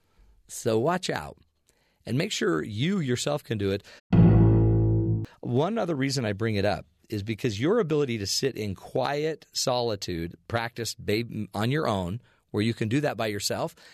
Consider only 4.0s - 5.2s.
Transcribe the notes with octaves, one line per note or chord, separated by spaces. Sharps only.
A1